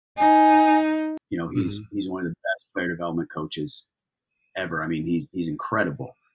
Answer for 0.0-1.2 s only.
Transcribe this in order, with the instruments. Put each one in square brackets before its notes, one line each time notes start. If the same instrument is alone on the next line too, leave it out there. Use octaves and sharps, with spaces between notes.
[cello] D#4 [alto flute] G#5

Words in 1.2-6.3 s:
You know, he's mm-hmm. he's one of the best player development coaches ever. I mean, he's he's incredible.